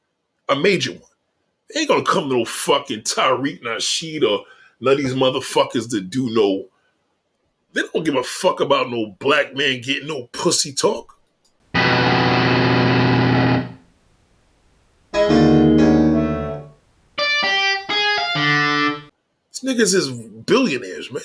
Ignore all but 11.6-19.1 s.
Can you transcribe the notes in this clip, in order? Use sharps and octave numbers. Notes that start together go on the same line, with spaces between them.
F2 B2
G#3 E4 D#5 G#5
D#2 D3 A3 F4
D2 C#4
A3
D5
G4
G#4
F5
D3